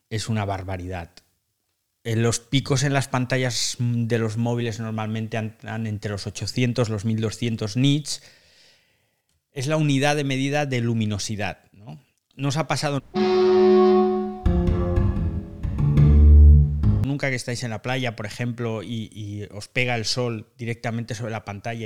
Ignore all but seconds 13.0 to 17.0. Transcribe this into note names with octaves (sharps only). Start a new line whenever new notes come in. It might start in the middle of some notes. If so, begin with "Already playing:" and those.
G#3 F#4 A#5
F3
F2
G2
E2
F#2
D2
D2
G#1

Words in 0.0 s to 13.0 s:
es una barbaridad. Eh, los picos en las pantallas de los móviles normalmente andan entre los 800 y los 1200 nits, es la unidad de medida de luminosidad. ¿no? ¿No os ha pasado